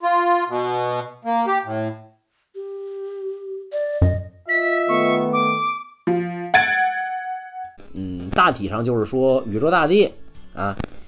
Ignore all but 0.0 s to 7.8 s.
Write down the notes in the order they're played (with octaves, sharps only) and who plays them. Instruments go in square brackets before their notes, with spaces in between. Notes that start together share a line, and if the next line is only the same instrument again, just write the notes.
[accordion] F4
B2
A#3
G4
A2
[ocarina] G4
D5
[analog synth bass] F#2 [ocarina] D#5
[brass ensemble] F4 D#5 E5 [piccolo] B6
[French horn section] D#3 A3 B3 [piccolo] C#6
[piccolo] D6
[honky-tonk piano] F3
F#5 G#6 A6 D7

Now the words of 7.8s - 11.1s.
嗯，大体上就是说，宇宙大帝啊，